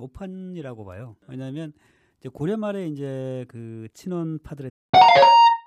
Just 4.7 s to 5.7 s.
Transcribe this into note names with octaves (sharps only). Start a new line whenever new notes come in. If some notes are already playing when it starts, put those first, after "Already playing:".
F#5
A#5
F5
C#5
A#5